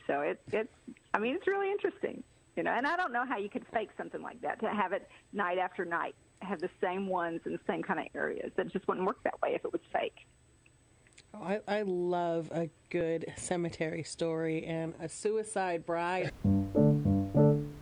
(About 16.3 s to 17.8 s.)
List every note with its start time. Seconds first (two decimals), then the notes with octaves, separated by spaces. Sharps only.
16.44 G2
16.75 D3 A3 D4 A4
17.05 G2
17.34 D3 A3 D4 A4